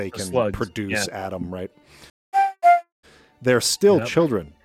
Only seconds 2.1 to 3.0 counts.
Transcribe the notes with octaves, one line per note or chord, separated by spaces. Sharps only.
G5
F5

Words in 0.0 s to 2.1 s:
they can slugs, produce yeah. Adam, right?